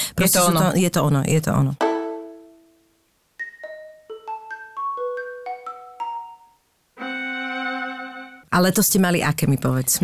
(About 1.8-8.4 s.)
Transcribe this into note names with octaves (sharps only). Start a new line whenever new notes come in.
E4 A4
A#6
D#5
A4
A5
G6
C#6
B4
G6
F#5
E6
A#5
C4 F#5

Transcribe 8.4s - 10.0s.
Ale to ste mali aké mi povedz.